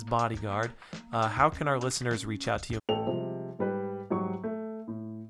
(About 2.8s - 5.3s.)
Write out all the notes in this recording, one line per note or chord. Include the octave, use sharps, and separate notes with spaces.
A1 A4 G5 F7
C3 F3 G3 G#3
G#2 G3 B4
G#2 F#3 G3 C#6
A3
A2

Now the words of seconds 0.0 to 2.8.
Bodyguard. Uh, how can our listeners reach out to you